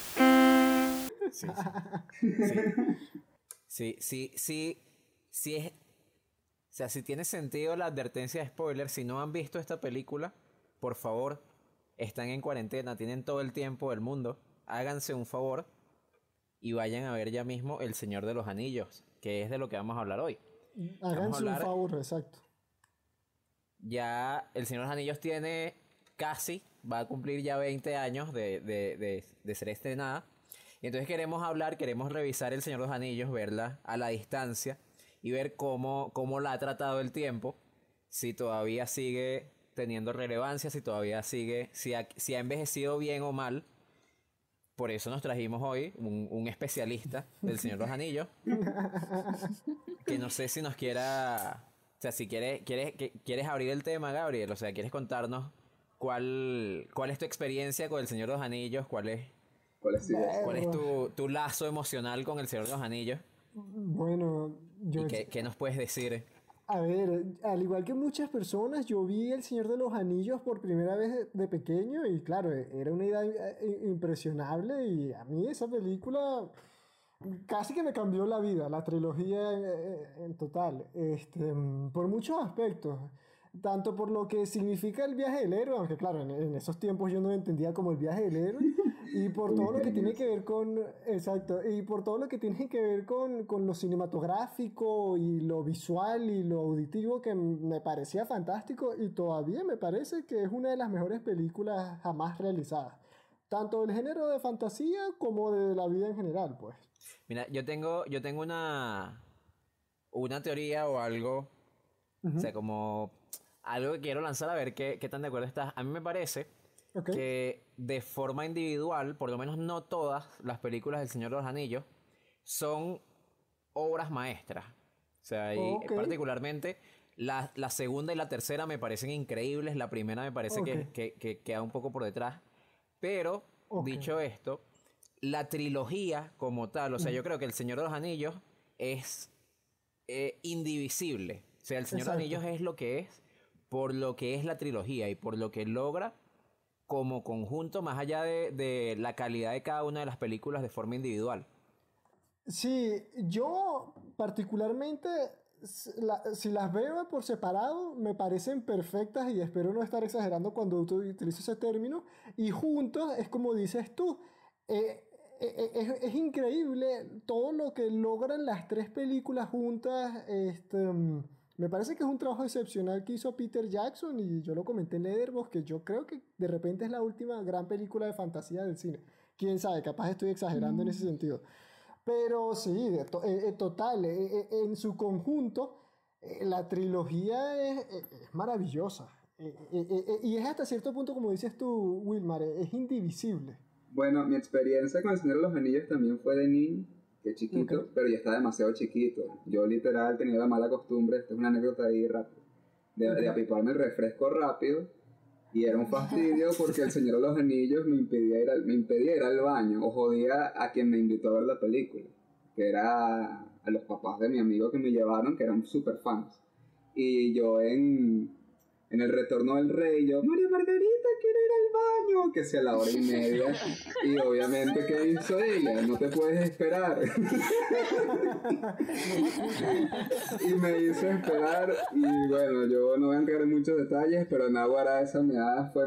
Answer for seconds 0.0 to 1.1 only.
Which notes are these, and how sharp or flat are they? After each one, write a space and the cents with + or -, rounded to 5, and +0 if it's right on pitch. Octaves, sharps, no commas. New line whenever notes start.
C4 +0 E4 +40